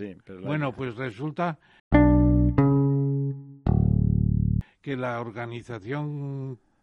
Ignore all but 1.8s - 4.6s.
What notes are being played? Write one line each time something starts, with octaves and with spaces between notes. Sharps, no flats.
B1 D4
C#3
D1